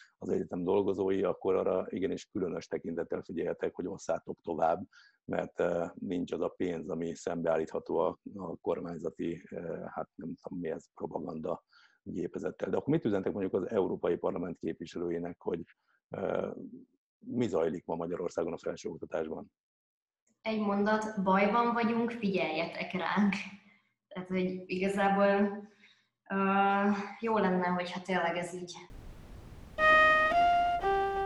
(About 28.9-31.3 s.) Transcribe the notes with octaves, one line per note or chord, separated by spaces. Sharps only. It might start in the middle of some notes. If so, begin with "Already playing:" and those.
D#5
F5
G4